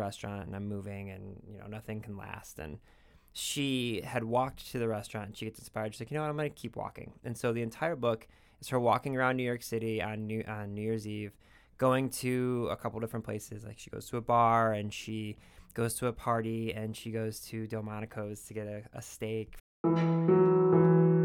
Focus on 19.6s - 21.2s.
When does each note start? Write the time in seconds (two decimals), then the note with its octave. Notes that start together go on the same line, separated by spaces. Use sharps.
19.84 E3
20.28 F#3
20.72 E3